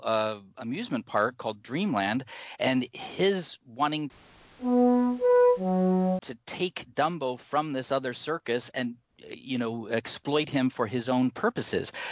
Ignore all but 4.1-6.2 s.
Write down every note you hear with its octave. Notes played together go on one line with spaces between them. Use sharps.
B3
B4
F#3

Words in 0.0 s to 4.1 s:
uh, amusement park called Dreamland, and his wanting